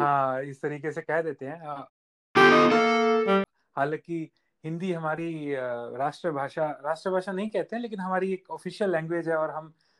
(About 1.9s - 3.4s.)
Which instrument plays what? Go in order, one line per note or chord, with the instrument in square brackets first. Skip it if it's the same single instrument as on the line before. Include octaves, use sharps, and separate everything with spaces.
[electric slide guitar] B3 F4 A4 [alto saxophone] G4
[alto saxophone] D#4
[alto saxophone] A#3 [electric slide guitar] A4
[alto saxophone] G3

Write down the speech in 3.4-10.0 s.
हालाँकि हिंदी हमारी राष्ट्रभाषा राष्ट्रभाषा नहीं कहते हैं लेकिन हमारी एक ऑफिशियल लैंग्वेज है और हम